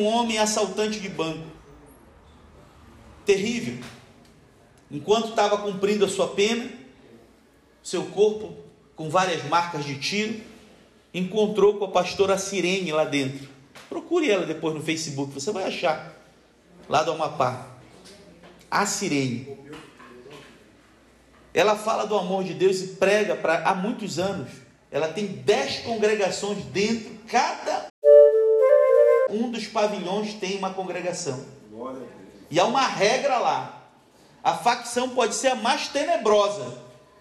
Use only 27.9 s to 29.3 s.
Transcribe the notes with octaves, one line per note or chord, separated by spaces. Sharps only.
A4 D5
A4
C5
D5
C5
A#4
D5
C5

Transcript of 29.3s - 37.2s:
um dos pavilhões tem uma congregação. E há uma regra lá: a facção pode ser a mais tenebrosa,